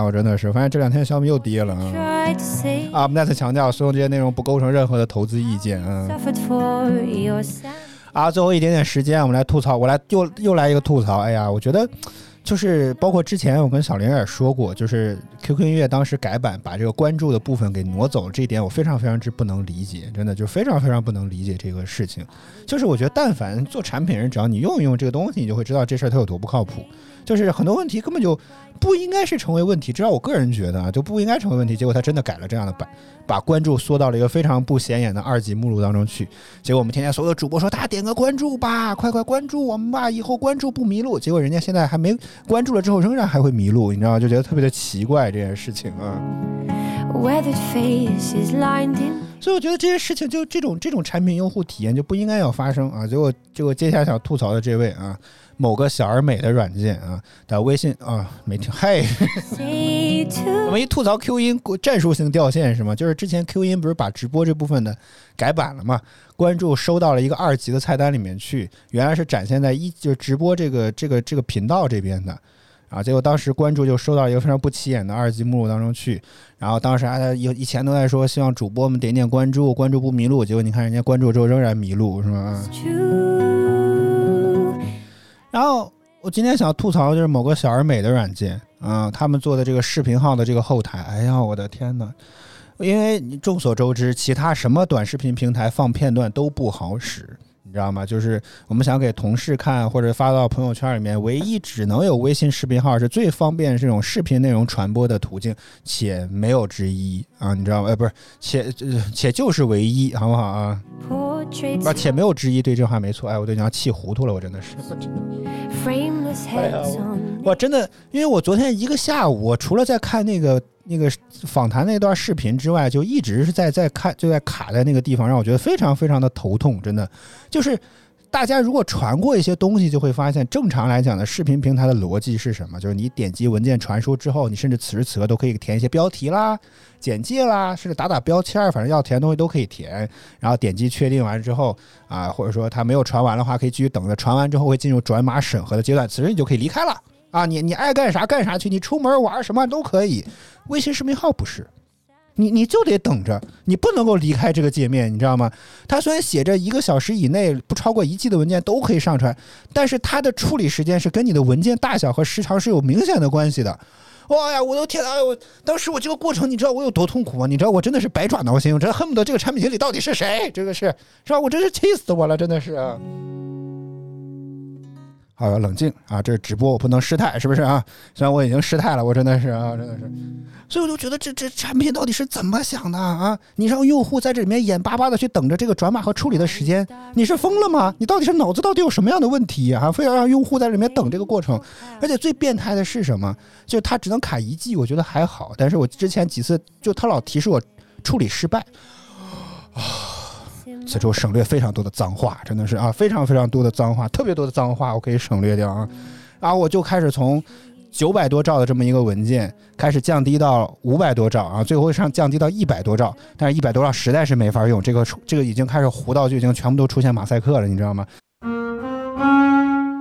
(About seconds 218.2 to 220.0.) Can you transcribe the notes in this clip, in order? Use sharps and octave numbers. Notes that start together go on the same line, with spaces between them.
A#3
C4
C#4